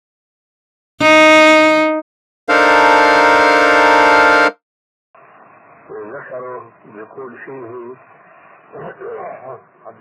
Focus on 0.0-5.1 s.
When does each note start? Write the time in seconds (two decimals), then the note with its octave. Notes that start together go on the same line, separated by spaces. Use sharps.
1.01 D#4
2.49 D4 D#4 A4 A#4 C5 F5